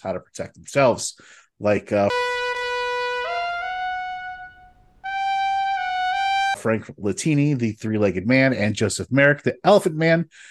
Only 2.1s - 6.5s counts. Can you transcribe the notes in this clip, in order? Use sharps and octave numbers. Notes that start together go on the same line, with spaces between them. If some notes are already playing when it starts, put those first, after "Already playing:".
Already playing: B4
B4
F5
F#5
G5
F#5
G5